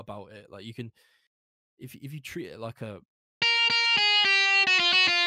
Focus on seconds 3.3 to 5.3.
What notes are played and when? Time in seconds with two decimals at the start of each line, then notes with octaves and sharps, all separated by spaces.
3.42 A#4
3.70 A#4
3.97 G#4
4.25 G4
4.67 F#4
4.80 F4
4.93 F#4
5.08 F4